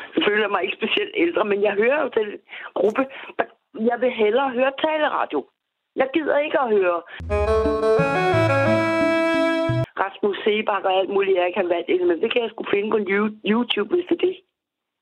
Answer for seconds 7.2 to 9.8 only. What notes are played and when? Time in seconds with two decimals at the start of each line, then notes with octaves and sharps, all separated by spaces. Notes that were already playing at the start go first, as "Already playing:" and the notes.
Already playing: E2
7.30 C#2 G#3
7.47 A3
7.64 A3 D4
7.82 A3
7.98 E3 C#4
8.16 F#4
8.33 A2 E4
8.49 C#4
8.66 A3 E4
9.01 D4
9.34 C#4
9.69 B2